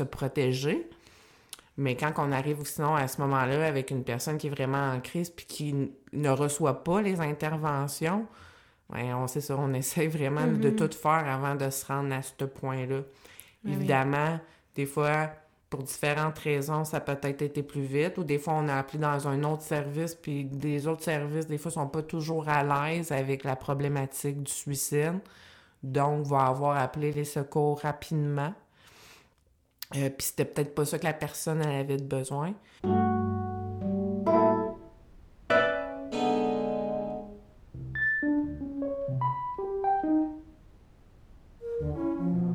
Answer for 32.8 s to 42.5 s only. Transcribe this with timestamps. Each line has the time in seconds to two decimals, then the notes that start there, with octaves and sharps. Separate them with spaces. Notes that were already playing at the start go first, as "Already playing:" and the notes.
32.84 G2 A3 F#4
33.81 G3
34.26 A2 A#3 E4 F#4 A4
35.50 C#4 B4 D5 E5
36.12 D3 G#3 B3 D#4
37.74 C2
37.95 A6
38.23 D4
38.44 D2
38.61 C#4
38.82 C#5
39.08 C3
39.21 B5
39.58 G4
39.84 G5
40.03 D#4
41.61 A#4
41.79 D#2 D3
41.95 C#4 E4
42.18 F3
42.33 B2